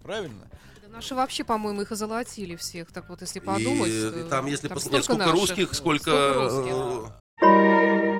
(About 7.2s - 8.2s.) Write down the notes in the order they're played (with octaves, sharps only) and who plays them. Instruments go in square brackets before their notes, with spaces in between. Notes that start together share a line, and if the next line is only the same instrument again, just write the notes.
[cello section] G3 A#4 [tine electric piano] E4 D#5 [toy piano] F#4 C#5 B5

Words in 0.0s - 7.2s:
Правильно? Да наши вообще, по-моему, их озолотили всех. Так вот, если подумать... И, там, если там посмотреть, сколько, сколько русских, сколько... сколько русских.